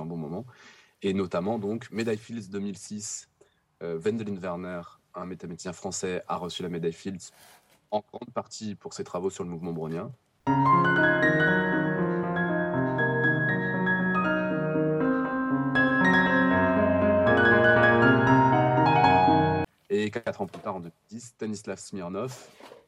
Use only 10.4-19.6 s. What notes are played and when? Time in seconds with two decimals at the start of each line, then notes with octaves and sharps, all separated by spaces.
10.47 C#3 A#5
10.66 C6
10.72 F3
10.84 F#6
10.96 D#4 F#6
11.03 G#6
11.22 D#3 A#6
11.40 F#6
11.47 F#3 G#6
11.72 D#3 F#6
11.97 F3
12.23 F3
12.36 G#6
12.48 D#4
12.73 C3
12.98 A#3 G#6
13.23 D#3 G#6
13.49 F#3 A#6
13.74 F#3
13.86 G#6
13.99 F#3
14.15 D#6
14.24 D#4 F6
14.50 D#3
14.74 D#3
15.00 C4
15.25 C4
15.50 C#3
15.75 C4 G#6
16.01 F#3 A#6
16.13 G#6
16.26 C4
16.50 F#2
16.76 G#3
17.02 G#3
17.26 A#2 G#6
17.37 F#6
17.45 G#6
17.52 G#3
17.64 F#6
17.76 A#2
17.83 G#6
18.02 C3 F6
18.27 C3 A#5
18.52 D#4 F#5
18.77 D#3 A#5
18.86 G#5
18.96 F#5
19.02 F#2 G#5
19.27 D#3